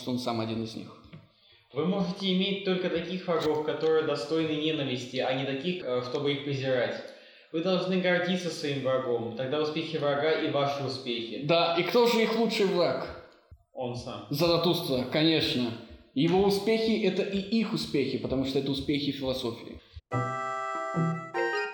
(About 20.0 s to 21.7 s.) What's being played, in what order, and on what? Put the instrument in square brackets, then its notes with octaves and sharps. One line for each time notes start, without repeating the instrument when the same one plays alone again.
[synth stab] C2 B2 B4 [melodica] G4 E5
[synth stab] E4
C3 E3 F#3
[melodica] E5
[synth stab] F4 A#4 C5 [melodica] G5 A#5
[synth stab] G#4 F6 D#7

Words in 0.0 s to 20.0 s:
что он сам один из них. Вы можете иметь только таких врагов, которые достойны ненависти, а не таких, э, чтобы их презирать. Вы должны гордиться своим врагом, тогда успехи врага и ваши успехи. Да, и кто же их лучший враг? Он сам. Заратустра, конечно. Его успехи– это и их успехи, потому что это успехи философии.